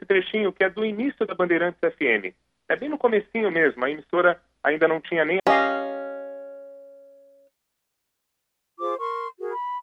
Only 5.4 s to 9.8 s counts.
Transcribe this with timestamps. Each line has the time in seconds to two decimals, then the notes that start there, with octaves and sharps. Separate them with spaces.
5.47 C#4 G4 D#5 F5
8.79 F4 G#4 C5 D6
8.98 A#4 C6 C#6
9.39 F#4 G#4 A#4
9.52 B5